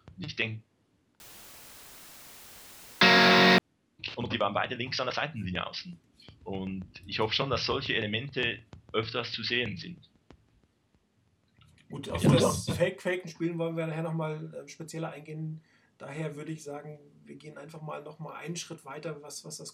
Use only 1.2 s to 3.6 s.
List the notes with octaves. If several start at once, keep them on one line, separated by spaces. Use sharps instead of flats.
F#3 A#3